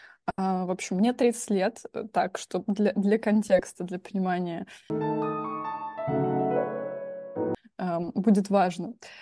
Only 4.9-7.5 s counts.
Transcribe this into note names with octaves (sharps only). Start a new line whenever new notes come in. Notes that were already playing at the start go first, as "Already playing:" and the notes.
Already playing: D#3 A3 D#4
A5
D#6
C#6
A5
E5
C#3 F#3 A3 D#4 F#5
F#5
E5
B4
C#5
A2 F#3 B3 D#4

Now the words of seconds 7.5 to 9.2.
эм, будет важно.